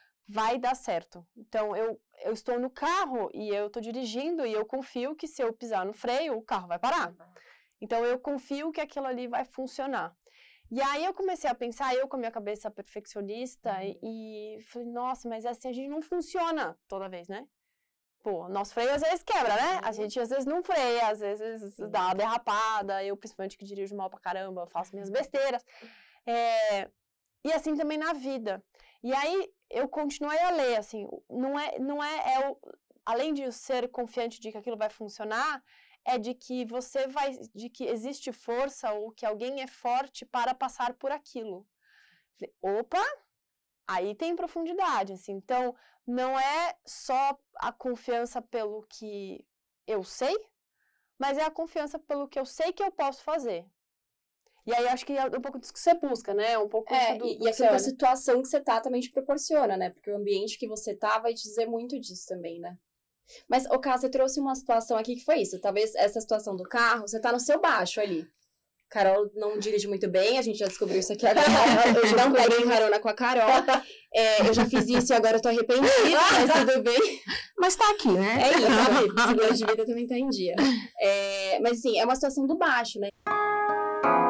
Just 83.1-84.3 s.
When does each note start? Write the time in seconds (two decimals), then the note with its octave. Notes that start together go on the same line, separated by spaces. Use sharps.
83.27 G#4 D6
83.69 D#4
84.03 E3 F3 B3 C#4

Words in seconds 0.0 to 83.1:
vai dar certo. Então, eu, eu estou no carro e eu estou dirigindo e eu confio que se eu pisar no freio, o carro vai parar. Então, eu confio que aquilo ali vai funcionar. E aí eu comecei a pensar, eu com a minha cabeça perfeccionista, uhum. e, e, falei, nossa, mas assim a gente não funciona toda vez, né? Pô, nosso freio às vezes quebra, né? A gente às vezes não freia, às vezes dá uma derrapada, eu principalmente que dirijo mal pra caramba, faço minhas besteiras. É, e assim também na vida. E aí eu continuei a ler, assim, não é, não é, é o, além de ser confiante de que aquilo vai funcionar, é de que você vai, de que existe força ou que alguém é forte para passar por aquilo. Opa, aí tem profundidade, assim. Então, não é só a confiança pelo que eu sei, mas é a confiança pelo que eu sei que eu posso fazer. E aí acho que é um pouco disso que você busca, né? Um pouco é, do, e, do e aquela situação que você tá também te proporciona, né? Porque o ambiente que você tá vai dizer muito disso também, né? Mas, o caso, você trouxe uma situação aqui que foi isso. Talvez essa situação do carro, você tá no seu baixo ali. Carol não dirige muito bem, a gente já descobriu isso aqui agora. Eu não peguei carona com a Carol. É, eu já fiz isso e agora eu tô arrependida, mas tudo bem. Mas tá aqui, né? É isso, seguro de vida também tá em dia. É, mas assim, é uma situação do baixo, né?